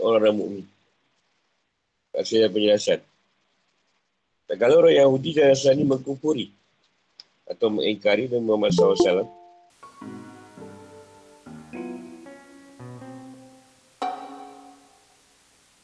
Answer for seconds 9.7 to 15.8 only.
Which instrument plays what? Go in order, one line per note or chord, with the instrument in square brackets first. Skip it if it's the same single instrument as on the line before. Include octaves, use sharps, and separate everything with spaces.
[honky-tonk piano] C#6
G#2 B2
G2 A4
D#2
[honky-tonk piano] F#3 D#7 [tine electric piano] B3 E4 F4
[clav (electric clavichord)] C#4
B2
C4
[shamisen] C#3 F#5 G5